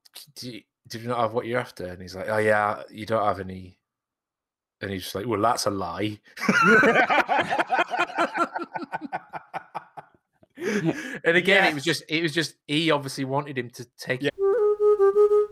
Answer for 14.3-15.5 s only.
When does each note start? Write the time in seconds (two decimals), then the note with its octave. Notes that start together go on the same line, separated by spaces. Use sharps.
14.39 G4
14.54 B4
14.58 G#4
14.79 G#4
14.99 G4
15.15 G#4
15.30 G#4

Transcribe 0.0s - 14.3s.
do you, did you not have what you're after and he's like oh yeah you don't have any and he's just like well that's a lie and again it was just it was just he obviously wanted him to take it